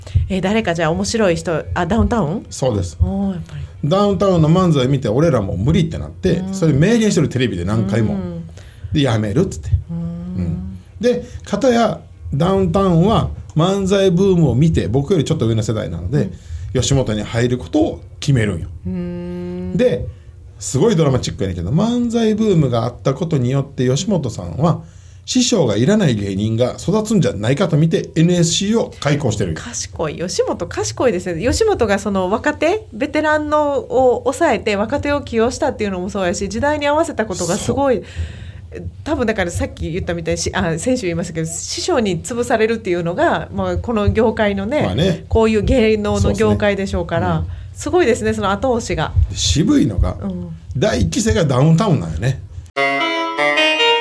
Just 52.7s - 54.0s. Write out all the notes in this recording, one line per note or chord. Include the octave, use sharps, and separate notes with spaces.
C#3
E4
D3
D#4
A#4